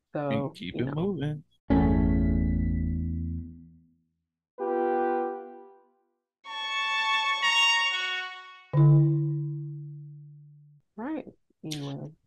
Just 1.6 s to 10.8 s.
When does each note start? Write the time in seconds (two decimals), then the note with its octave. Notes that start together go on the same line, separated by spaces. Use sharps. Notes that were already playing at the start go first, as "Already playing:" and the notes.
1.70 G1 E2 A3 C#4 B6
4.59 B3 F4 G4 B4
6.48 A5 C#6
7.43 A#5
7.92 F#4
8.73 D3 E4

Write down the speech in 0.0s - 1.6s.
So, keep you it know, moving.